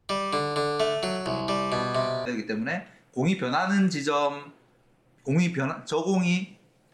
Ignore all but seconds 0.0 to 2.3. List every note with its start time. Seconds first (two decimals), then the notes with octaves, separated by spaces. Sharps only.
0.09 G3
0.33 D3
0.56 D3
0.80 A3
1.03 F#3
1.26 C2
1.48 G3
1.72 B2
1.95 C3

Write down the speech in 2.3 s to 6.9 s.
되기 때문에 공이 변하는 지점, 공이 변, 저 공이